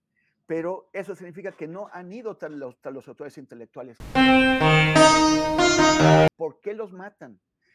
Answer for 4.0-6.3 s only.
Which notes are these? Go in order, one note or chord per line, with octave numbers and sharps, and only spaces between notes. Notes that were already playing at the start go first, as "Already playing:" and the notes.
C4
D#3
D#4
F4
D#4
D#2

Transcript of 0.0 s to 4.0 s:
Pero eso significa que no han ido tras los autores intelectuales.